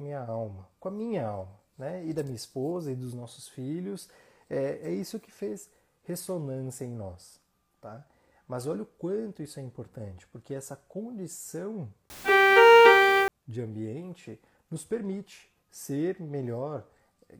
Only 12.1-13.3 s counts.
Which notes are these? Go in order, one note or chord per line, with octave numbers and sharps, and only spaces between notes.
G4
A#4
G4